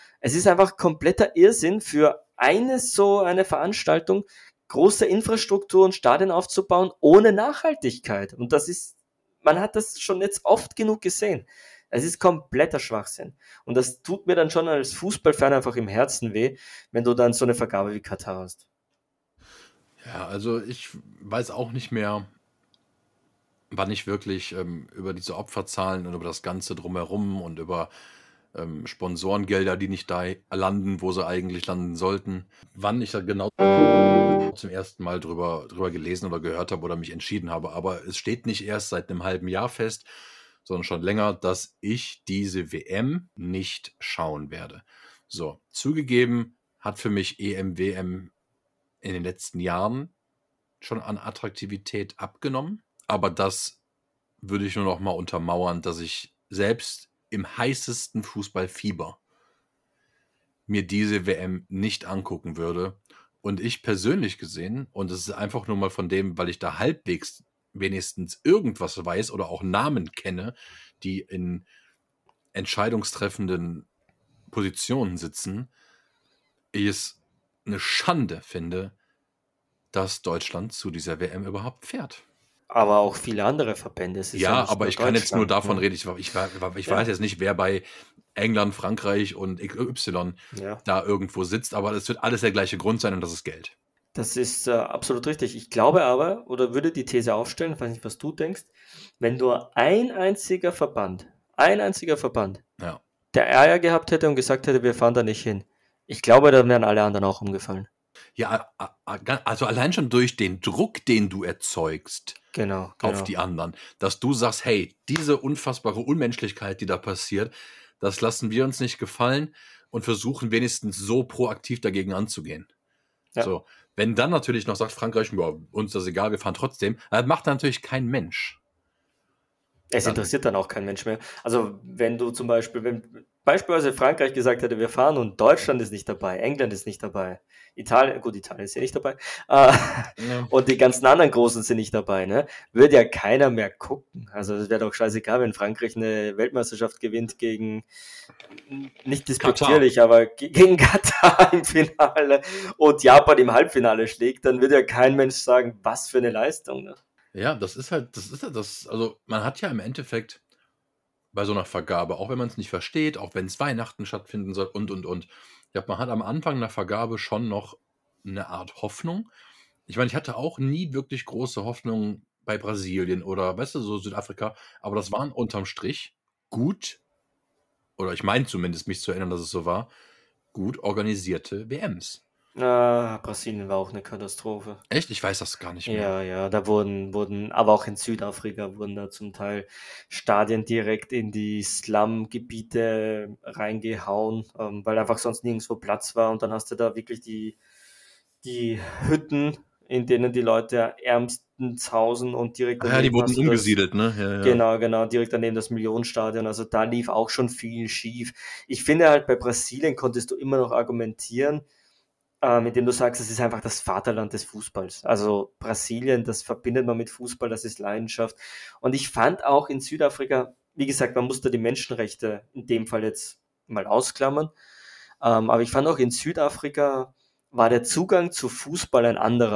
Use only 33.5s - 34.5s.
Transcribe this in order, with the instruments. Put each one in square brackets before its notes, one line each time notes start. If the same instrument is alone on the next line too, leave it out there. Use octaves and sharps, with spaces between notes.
[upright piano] G2 [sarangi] G3
[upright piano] D#3 A#3 D4 F4
G2
D#3 A#3 D4 F4
D#3